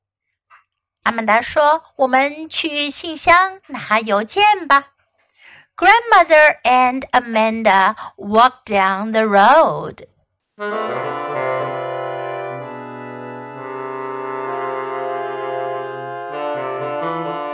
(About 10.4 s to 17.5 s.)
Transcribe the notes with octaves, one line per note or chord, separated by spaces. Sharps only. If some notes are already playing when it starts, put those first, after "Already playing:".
G#3
A3 C4 F4 B4 D5
B2
C3
D3
D3
C3
D3
C3
B2 D4 G#4 B4 E5 A5
C3
F4 G#4 C5 F5
D3 F4 A4 D5
C3
D3
E3
D3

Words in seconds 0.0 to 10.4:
阿曼达说：“我们去信箱拿邮件吧。” Grandmother and Amanda walked down the road.